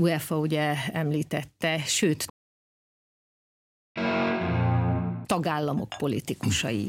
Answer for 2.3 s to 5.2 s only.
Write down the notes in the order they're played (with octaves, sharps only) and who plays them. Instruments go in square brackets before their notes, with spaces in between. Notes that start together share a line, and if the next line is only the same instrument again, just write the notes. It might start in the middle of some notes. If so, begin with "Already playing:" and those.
[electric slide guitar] F#3 A#3 E4
[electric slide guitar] F2 [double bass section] A#2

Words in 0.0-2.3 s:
UEFA ugye említette, sőt